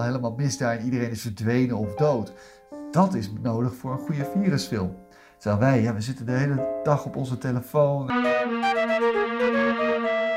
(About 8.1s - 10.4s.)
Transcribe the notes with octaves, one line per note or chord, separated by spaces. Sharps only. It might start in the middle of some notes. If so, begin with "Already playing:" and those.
Already playing: B3
D#5
A#3
G5
E5
E5
A#4
G#4
B4
C#5
D#5
E5